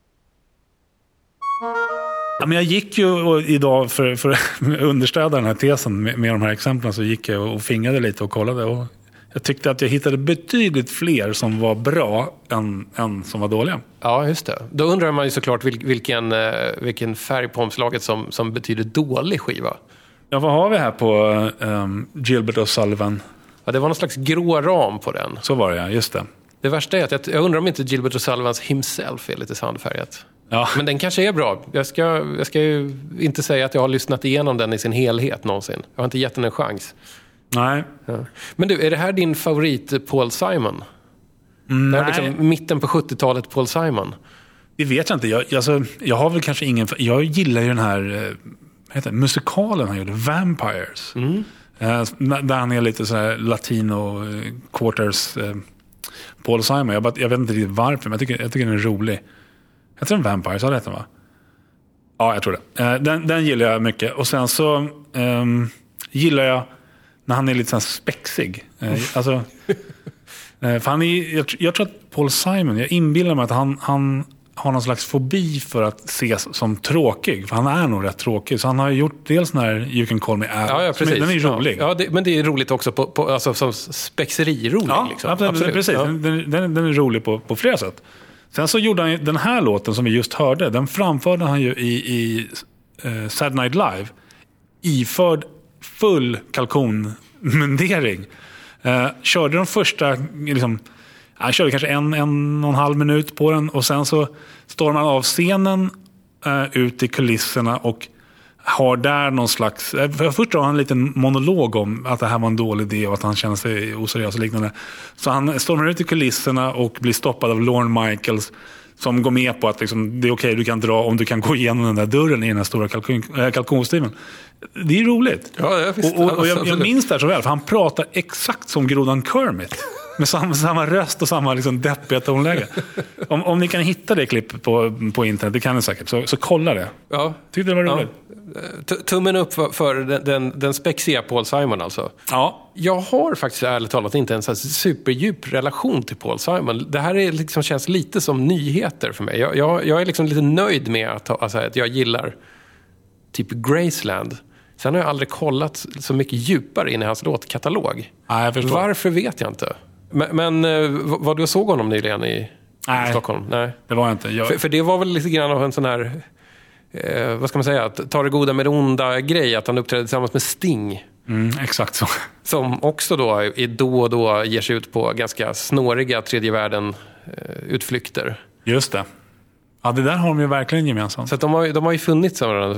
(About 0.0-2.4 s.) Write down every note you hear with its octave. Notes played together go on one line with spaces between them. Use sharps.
C#6
A#3
A#4
D#5